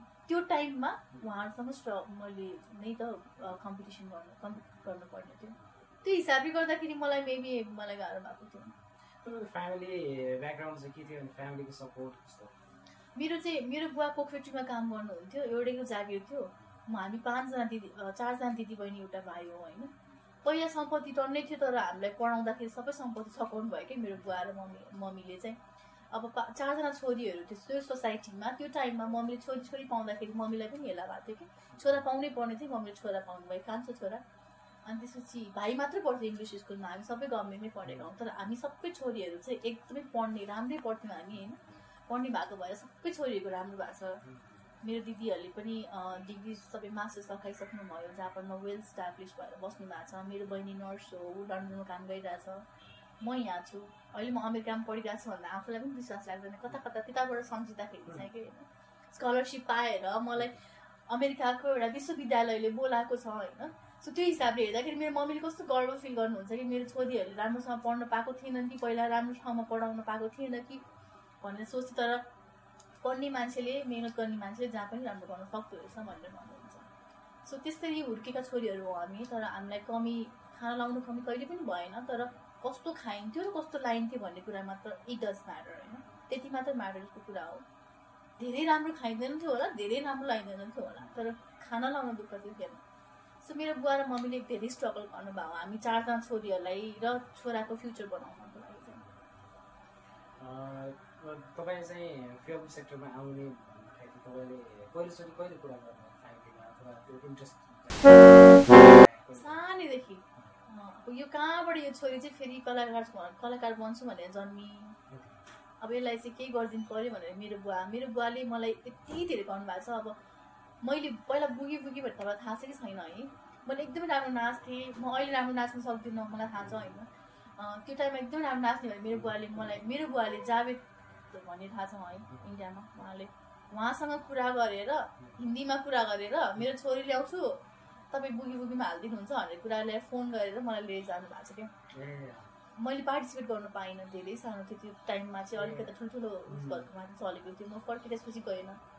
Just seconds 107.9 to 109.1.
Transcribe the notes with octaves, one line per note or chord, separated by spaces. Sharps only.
F#3 A#3 C#4
B2 G3 C4